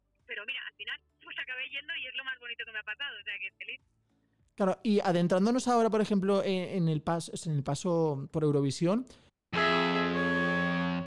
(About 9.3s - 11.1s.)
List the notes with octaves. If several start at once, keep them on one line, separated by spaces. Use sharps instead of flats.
F2 G#4 E5
C#5